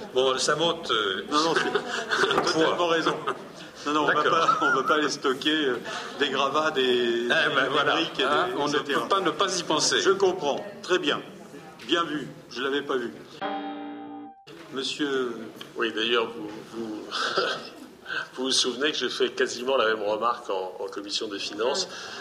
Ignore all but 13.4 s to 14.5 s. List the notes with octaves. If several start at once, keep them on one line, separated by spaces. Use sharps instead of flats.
A#2 G3 G#3 D4 A#4 G5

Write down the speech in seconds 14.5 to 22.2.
Monsieur. Oui, d'ailleurs, vous, vous, vous, souvenez que j'ai fait quasiment la même remarque en, commission des finances.